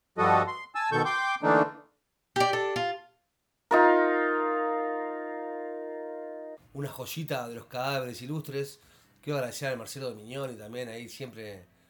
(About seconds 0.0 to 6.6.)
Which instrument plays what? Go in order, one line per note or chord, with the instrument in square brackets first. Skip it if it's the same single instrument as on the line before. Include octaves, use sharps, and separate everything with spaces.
[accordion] G2 F3 G3 F#4 A4 D#5
C6
G#5 A5 E6
B2 D#3 A4 C#6 G6
G5 C6 D6 G6
D3 E3 A3 A#3 D4 D#4
[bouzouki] G4 D5
D4 A4
F4
[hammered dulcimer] D#4 F4 A#4